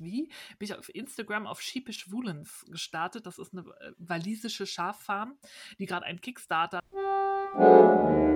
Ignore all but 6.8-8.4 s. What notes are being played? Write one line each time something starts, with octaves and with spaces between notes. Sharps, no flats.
G4
F3 F#3 G#3 A3 B3 D4
D#2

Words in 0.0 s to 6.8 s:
wie, bin ich auf Instagram auf Sheepish Woolens gestartet. Das ist eine äh, walisische Schaffarm, die gerade einen Kickstarter